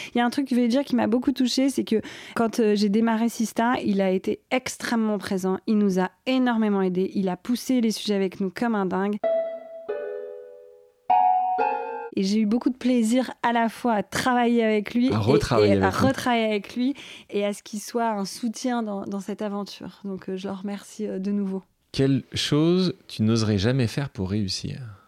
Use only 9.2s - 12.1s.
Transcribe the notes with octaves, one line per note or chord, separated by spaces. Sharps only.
E5
G#4 B4 D5
F#5 G#5 A#5
A#4 C5 G#5 A5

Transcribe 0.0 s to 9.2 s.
il y a un truc que je vais dire qui m'a beaucoup touché, c'est que quand euh, j'ai démarré Sista, il a été extrêmement présent. Il nous a énormément aidés. Il a poussé les sujets avec nous comme un dingue.